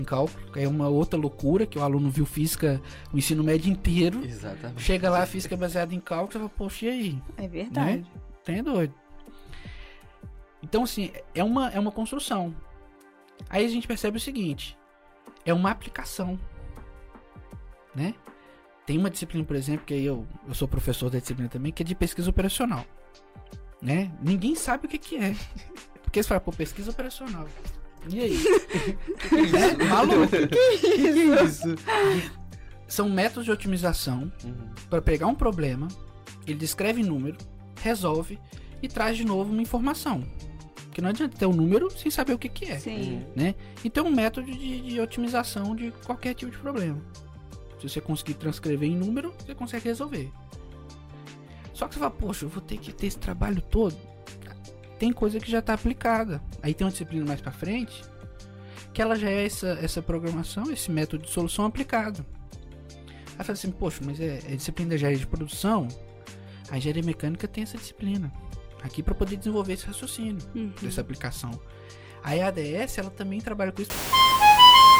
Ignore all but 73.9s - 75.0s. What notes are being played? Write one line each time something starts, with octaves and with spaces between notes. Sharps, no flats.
C6
G#5
B5
C6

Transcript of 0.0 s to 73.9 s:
cálculo, que é uma outra loucura, que o aluno viu física o ensino médio inteiro. Exatamente. Chega lá, a física é baseada em cálculo, você fala, poxa, e aí? É verdade. Tem doido. Então, assim, é uma, é uma construção. Aí a gente percebe o seguinte: é uma aplicação. Né? Tem uma disciplina, por exemplo, que aí eu, eu sou professor da disciplina também, que é de pesquisa operacional. Né? Ninguém sabe o que, que é. Porque você fala, pô, pesquisa operacional. E aí? né? Maluco. Que isso? são métodos de otimização uhum. para pegar um problema, ele descreve número, resolve e traz de novo uma informação. Que não adianta ter um número sem saber o que, que é. Sim. Né? Então é um método de, de otimização de qualquer tipo de problema. Se você conseguir transcrever em número, você consegue resolver. Só que você fala, poxa, eu vou ter que ter esse trabalho todo. Tem coisa que já está aplicada. Aí tem uma disciplina mais para frente que ela já é essa, essa programação, esse método de solução aplicado. Aí fala assim, poxa, mas é, é disciplina de engenharia de produção. A engenharia mecânica tem essa disciplina aqui para poder desenvolver esse raciocínio uhum. dessa aplicação. A ADS ela também trabalha com isso